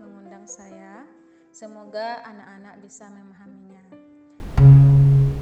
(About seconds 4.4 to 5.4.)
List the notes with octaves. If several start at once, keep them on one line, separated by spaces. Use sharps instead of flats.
C#3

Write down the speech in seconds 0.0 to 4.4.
mengundang saya. Semoga anak-anak bisa memahaminya.